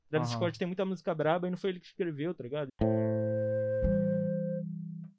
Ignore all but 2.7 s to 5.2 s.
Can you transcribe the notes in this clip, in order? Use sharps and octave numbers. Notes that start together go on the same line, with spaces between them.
A2 C5
E3 G3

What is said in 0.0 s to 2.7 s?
Travis Aham. Scott tem muita música braba e não foi ele que escreveu, tá ligado?